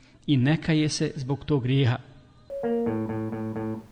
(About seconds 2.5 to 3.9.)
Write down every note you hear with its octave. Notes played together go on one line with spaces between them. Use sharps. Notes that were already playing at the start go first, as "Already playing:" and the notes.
Already playing: C#5
A#3
A2
A2
A2
A2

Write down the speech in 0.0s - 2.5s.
i neka je se zbog tog grijeha.